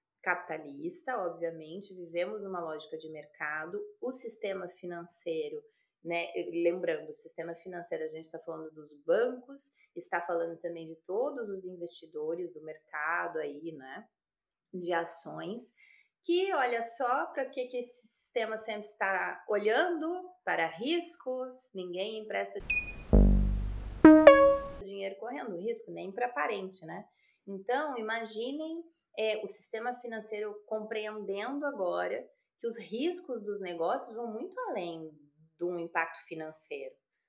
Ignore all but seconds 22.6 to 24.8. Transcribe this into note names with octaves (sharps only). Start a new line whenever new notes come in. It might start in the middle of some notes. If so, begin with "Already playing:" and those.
D#7
G1
D#4
C#5